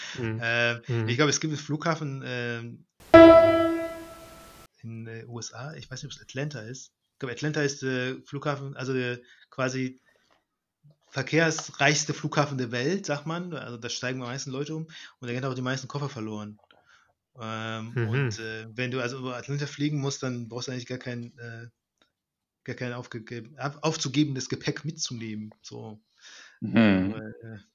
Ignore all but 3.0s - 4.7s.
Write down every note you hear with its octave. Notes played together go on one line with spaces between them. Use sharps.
E4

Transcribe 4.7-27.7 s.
den äh, USA, ich weiß nicht, ob es Atlanta ist. Ich glaube, Atlanta ist der Flughafen, also der quasi verkehrsreichste Flughafen der Welt, sagt man. Also da steigen am meisten Leute um und da gehen auch die meisten Koffer verloren. Ähm, mhm. Und äh, wenn du also über Atlanta fliegen musst, dann brauchst du eigentlich gar kein, äh, gar kein aufzugebendes Gepäck mitzunehmen. So. Mhm. Aber, äh,